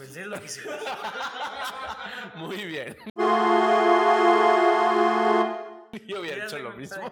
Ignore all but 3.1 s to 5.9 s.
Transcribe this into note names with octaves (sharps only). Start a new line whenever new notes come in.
A3 F4 F#4 G#4 C6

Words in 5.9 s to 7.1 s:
Yo hubiera hecho lo mismo.